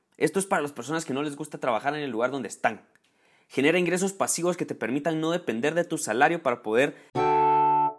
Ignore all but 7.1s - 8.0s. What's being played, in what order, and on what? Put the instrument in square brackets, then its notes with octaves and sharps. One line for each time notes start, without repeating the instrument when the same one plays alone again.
[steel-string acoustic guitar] D3 F#4 A4 A#4 E5 G5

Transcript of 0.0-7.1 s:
Esto es para las personas que no les gusta trabajar en el lugar donde están. Genera ingresos pasivos que te permitan no depender de tu salario para poder